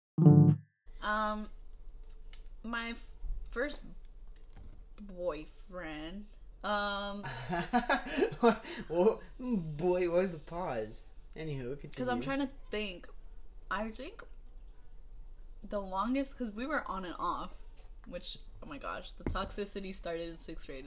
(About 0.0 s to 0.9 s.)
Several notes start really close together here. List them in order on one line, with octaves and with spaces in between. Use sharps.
D#3 F3 D3 G#2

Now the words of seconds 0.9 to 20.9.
Um, my f- first boyfriend. Um, well, boy, what was the pause? Anywho, because I'm trying to think. I think the longest because we were on and off, which oh my gosh, the toxicity started in sixth grade.